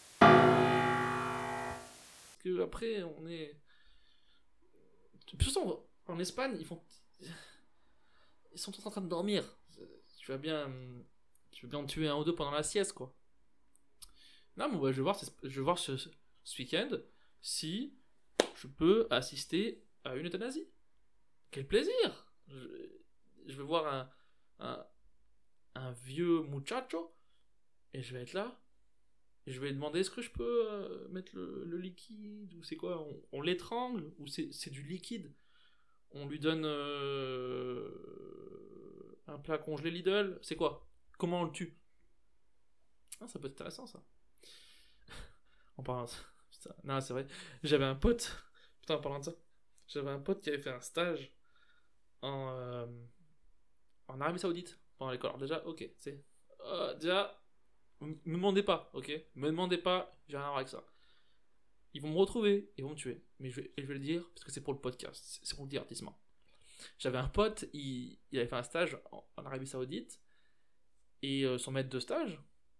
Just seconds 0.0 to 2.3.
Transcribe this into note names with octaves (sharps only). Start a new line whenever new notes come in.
G#1 B2 G#4 F5 D6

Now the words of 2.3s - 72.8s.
que après on est de toute façon, en Espagne, ils font. Ils sont tous en train de dormir. Tu vas bien. Tu vas bien en tuer un ou deux pendant la sieste, quoi. Non, mais je vais voir, je vais voir ce, ce week-end si je peux assister à une euthanasie. Quel plaisir Je, vais voir un, un vieux muchacho et je vais être là. Je vais demander est-ce que je peux euh, mettre le, liquide ou c'est quoi? On, l'étrangle ou c'est du liquide? On lui donne euh, un plat congelé Lidl C'est quoi? Comment on le tue? Ah, Ça peut être intéressant ça. en parlant de ça. Putain, non, c'est vrai. J'avais un pote. Putain, en parlant de ça. J'avais un pote qui avait fait un stage en, euh, en Arabie Saoudite pendant l'école. Alors déjà, ok, c'est. déjà, me demandez pas, ok? Me demandez pas, j'ai rien à voir avec ça. Ils vont me retrouver, ils vont me tuer. Mais je vais, le dire parce que c'est pour le podcast, c'est pour le divertissement. J'avais un pote, il, avait fait un stage en, Arabie Saoudite, et euh, son maître de stage,